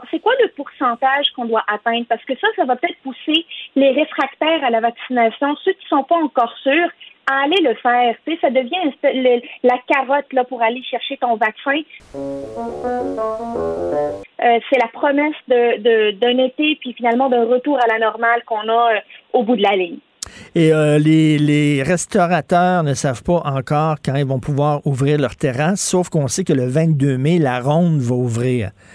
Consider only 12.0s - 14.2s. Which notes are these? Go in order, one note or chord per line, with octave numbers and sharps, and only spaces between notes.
C#3
A2
A#3
D2
B3
F#2
A3
A#3
E2
F2
D3
G2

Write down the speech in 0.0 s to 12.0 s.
C'est quoi le pourcentage qu'on doit atteindre? Parce que ça, ça va peut-être pousser les réfractaires à la vaccination, ceux qui sont pas encore sûrs, à aller le faire. Ça devient la carotte là pour aller chercher ton vaccin.